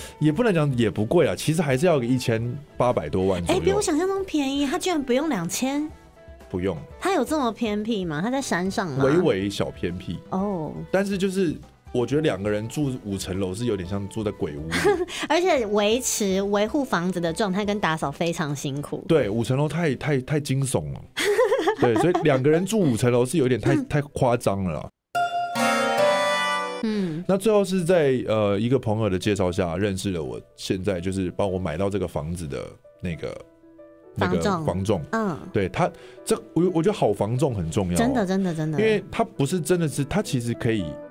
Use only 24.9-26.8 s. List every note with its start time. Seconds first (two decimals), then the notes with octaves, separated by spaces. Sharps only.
25.15 F5
25.55 A#3 C4 C#5 D#5 F5
25.98 F#3 D4 B4 D6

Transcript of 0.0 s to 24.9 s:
也不能讲也不贵啊，其实还是要个一千八百多万。哎、欸，比我想象中便宜，它居然不用两千？不用。它有这么偏僻吗？它在山上吗？微微小偏僻哦。但是就是。我觉得两个人住五层楼是有点像住在鬼屋，而且维持维护房子的状态跟打扫非常辛苦。对，五层楼太太太惊悚了。对，所以两个人住五层楼是有点太太夸张了啦。